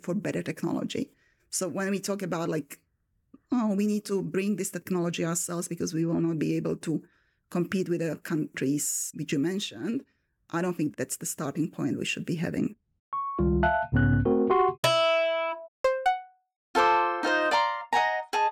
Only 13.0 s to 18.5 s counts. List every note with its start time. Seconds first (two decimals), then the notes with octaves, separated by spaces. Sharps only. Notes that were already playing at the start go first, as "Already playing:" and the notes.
13.13 C#6
13.39 C#2 D#3 G3 F4
13.63 E5 F5 A5 F#6
13.92 B1 G#2 C#3 B3 C#4 F#6
14.25 A3 C4 F#4 A#4
14.50 F#4 G4 F#5 C6 C#6
14.84 E4
15.84 C5
16.06 F#5
16.75 F4 A4 C5 D6
17.23 D#4 F4 C5 D#5
17.51 D5 F5 A#5 C6
17.93 D#5 F#5 G#5 A#5
18.33 G#4 D#5 A5